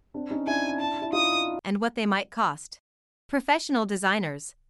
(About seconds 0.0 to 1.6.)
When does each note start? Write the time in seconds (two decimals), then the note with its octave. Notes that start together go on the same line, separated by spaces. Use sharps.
0.14 C4 D4
0.31 C#4 D#4
0.47 D4 E4 G#5
0.80 A5
1.02 E4
1.13 D#4 F4 D#6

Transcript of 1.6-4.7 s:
and what they might cost. Professional designers.